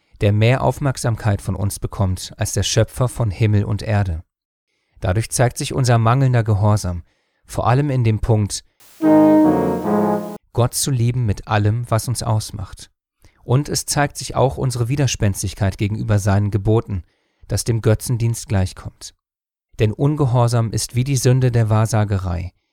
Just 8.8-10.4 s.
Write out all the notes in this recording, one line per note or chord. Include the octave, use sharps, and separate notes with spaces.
G#2 D#3 G#3 D#4
F2 D3 F#3 A#3
A2 F3 G#3